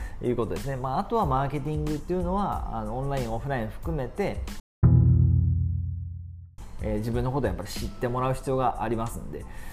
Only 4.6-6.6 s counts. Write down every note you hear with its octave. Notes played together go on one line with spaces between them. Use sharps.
C2 F2 B2 E3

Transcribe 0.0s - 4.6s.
いうことですね、まあ、あとはマーケティングっていうのはあのオンラインオフライン含めて、